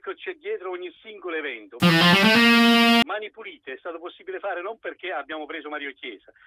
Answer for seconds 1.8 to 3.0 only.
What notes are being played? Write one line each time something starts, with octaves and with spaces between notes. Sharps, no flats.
F3
E3
F3
G3
A3
A#3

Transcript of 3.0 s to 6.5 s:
Mani pulite è stato possibile fare non perché abbiamo preso Mario Chiesa,